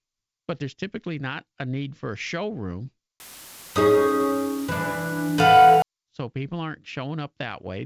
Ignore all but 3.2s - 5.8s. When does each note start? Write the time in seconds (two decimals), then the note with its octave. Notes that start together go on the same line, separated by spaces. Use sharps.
3.76 C#4 D#4 G#4 D#6
4.68 E3 D4
5.38 E3 A4 B4 F5 F#5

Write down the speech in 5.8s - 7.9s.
So people aren't showing up that way.